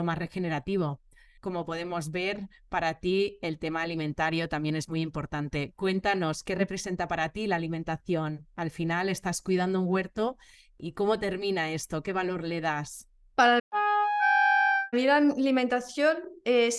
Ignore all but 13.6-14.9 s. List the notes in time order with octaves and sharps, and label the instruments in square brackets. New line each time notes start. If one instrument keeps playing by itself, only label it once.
[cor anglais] G#4 [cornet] G#5
[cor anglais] G5